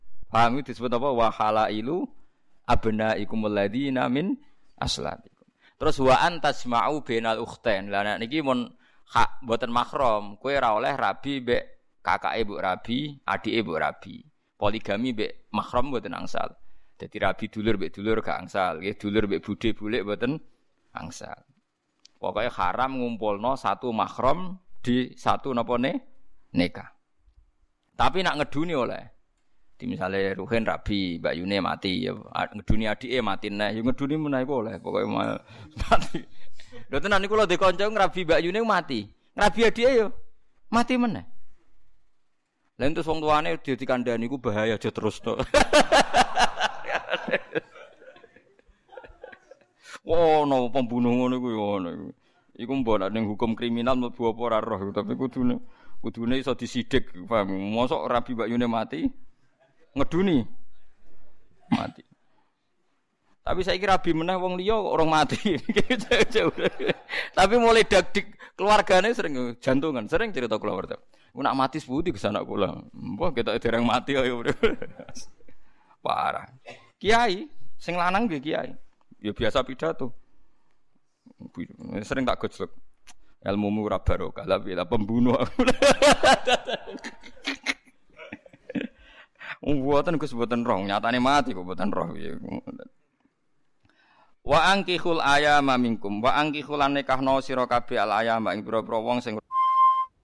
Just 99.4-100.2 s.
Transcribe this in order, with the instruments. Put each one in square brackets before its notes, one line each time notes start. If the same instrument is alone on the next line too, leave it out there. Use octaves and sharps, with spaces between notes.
[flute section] C6